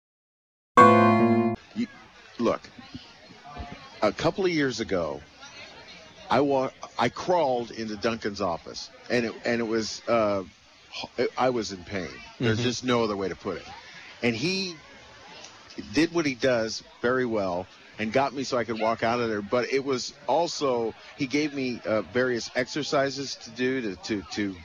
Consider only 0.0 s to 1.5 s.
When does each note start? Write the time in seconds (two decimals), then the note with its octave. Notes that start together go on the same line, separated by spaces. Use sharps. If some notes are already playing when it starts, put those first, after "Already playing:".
0.77 A2 B3 F4 C5 F#5 C#6
1.20 A#2